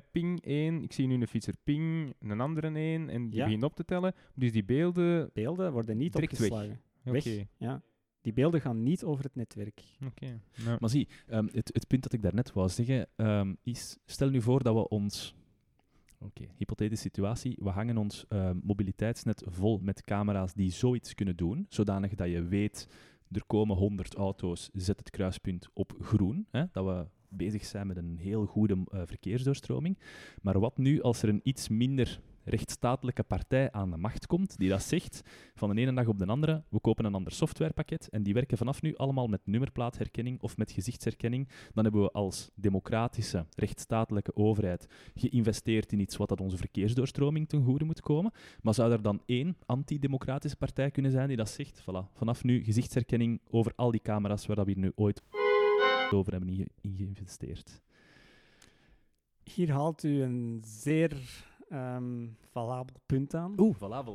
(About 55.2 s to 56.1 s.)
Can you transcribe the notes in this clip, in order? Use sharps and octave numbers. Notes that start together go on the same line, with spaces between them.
G#4 B4 C6
C4 F#5 C6